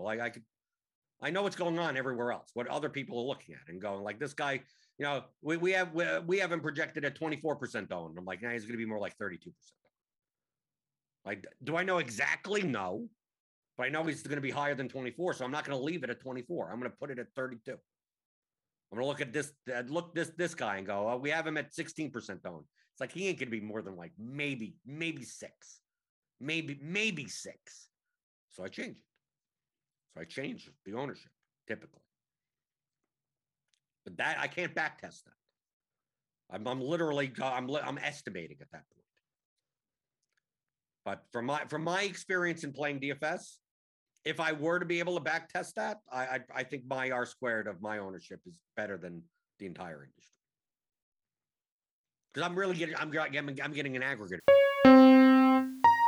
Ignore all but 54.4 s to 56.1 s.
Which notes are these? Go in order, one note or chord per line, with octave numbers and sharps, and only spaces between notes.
C#5
C4
A#5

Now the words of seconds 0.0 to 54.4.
well, I, I could I know what's going on everywhere else, what other people are looking at and going like this guy, you know, we, we have we, we have him projected at 24% owned. I'm like, nah, he's gonna be more like 32%. Like, do I know exactly? No, but I know he's gonna be higher than 24. So I'm not gonna leave it at 24. I'm gonna put it at 32. I'm gonna look at this, uh, look this this guy and go, oh, we have him at 16% owned. It's like he ain't gonna be more than like maybe, maybe six, maybe, maybe six. So I change it. So I change the ownership typically. But that I can't backtest that. I'm, I'm literally I'm I'm estimating at that point. But from my from my experience in playing DFS, if I were to be able to backtest that, I, I I think my R squared of my ownership is better than the entire industry. Because I'm really getting I'm, I'm I'm getting an aggregate